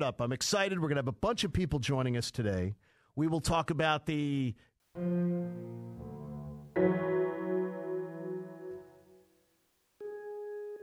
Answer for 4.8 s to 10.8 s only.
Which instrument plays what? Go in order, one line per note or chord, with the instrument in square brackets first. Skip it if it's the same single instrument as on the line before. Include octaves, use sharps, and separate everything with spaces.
[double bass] F3
A#2
D2
[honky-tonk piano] E3 F#3 C#5 B6
[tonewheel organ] G#4